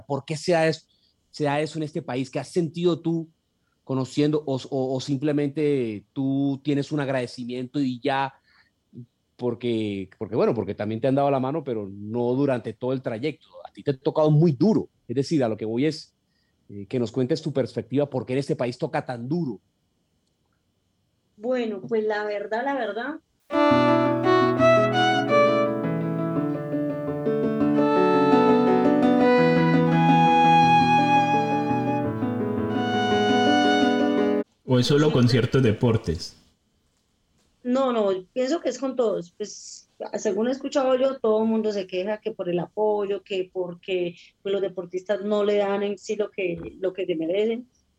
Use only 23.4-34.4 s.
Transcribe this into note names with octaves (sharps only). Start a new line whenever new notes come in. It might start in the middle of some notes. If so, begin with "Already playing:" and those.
D4 E4
B2
E4
E4
E4 F#4
B2
B2 E5
G#3
E4 F#5
C#3
A3 D5
E4
E4
E3
E4
E4
D3
D4
D4
D4
D3
A3
A3
D3
D4 A4
F#3
C#3
B3
B3
F#3
D4
B3
B3 B4
E3
E3
B3
E3 G#5
B3
E3
E3
B2
B2
D4
D4
A3
D4
B2
D4
A2
B3
G#3
A2
B3 F#5
G#3
G#3
B3
D4
G#3
B3
D4
G#3